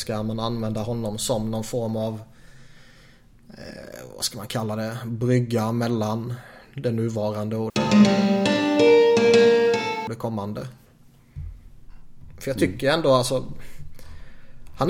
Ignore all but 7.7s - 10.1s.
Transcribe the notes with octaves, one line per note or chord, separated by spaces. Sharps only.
D2
G#3
G3
D4
A#4
A#3
A#3
A4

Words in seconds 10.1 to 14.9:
det kommande. För jag tycker ändå alltså, han